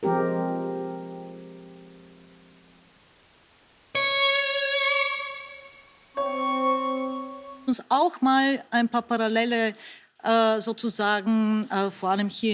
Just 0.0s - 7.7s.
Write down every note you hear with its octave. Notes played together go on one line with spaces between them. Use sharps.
F3 G#3 C4 G4 A#4
C#5
C4 C#5 C#6